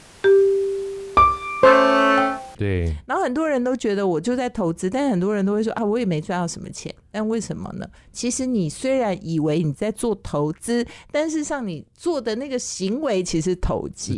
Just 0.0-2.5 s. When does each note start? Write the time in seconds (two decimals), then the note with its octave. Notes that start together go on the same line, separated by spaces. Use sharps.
0.24 G4
1.17 D6
1.63 A3 C#4 C5
2.18 G5